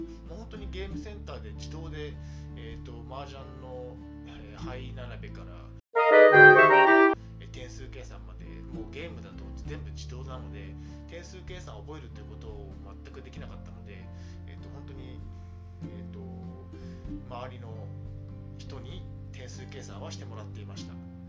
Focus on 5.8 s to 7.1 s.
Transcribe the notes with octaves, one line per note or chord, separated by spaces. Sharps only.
A#4 D#5 F5
D#4 G#4 A4 B4 D5 D#5
G#2 D3 F#4 G#4 G5
D#3 G4 C5 E5 C#6
D4 G4 G5 A#5
E4 G4